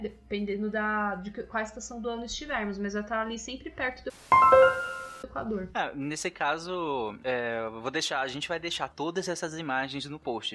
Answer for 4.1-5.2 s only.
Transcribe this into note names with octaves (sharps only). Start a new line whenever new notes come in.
C6
E6
C5
F6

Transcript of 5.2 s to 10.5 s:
Equador. Ah, nesse caso, é, vou deixar, a gente vai deixar todas essas imagens no post,